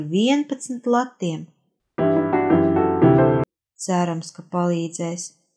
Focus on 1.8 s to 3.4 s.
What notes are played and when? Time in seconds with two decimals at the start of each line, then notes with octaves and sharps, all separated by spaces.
1.98 G2 E3 E4 G4
2.16 E4
2.33 D4 F#4
2.50 F#2 E3 E4 G4
2.76 F#4 A4
3.02 D2 C3 E3 E4 G4
3.18 A4 C5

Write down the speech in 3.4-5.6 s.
Cerams, ka palīdzēs.